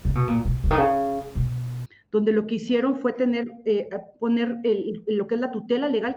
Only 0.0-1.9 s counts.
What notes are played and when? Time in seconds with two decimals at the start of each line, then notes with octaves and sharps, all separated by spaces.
0.05 C#3
0.15 B2
0.27 A#2
0.45 B2
0.64 C#3
0.71 D#3
0.78 C#3
1.35 B2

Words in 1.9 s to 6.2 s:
donde lo que hicieron fue tener, eh, poner lo que es la tutela legal